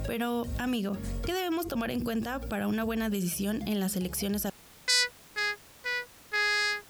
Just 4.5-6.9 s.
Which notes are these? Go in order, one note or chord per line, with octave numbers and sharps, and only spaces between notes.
B4
G#4
B4
G#4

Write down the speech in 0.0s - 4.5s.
Pero, amigo, ¿qué debemos tomar en cuenta para una buena decisión en las elecciones a